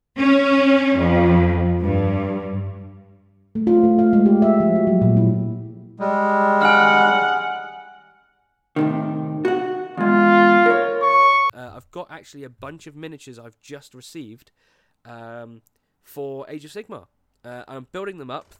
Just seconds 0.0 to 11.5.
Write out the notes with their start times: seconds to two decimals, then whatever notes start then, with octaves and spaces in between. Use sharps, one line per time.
0.19 C#4
0.96 F2
1.83 G2
3.55 A3
3.67 F4
3.84 A3
3.99 F5
4.13 G#3
4.26 G4
4.42 E5
4.60 F3
4.75 F#4
4.87 F#3
5.01 A#2
5.17 E4
5.99 G3 G#3
6.62 F#5 G#5 F6
8.76 A2 C3 D#3
9.45 F#4 F#5
9.97 E2 G#3 F4
10.66 A#4 C#5
11.02 C#6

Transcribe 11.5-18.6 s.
Uh, I've got actually a bunch of miniatures I've just received um, for Age of Sigmar. Uh, I'm building them up.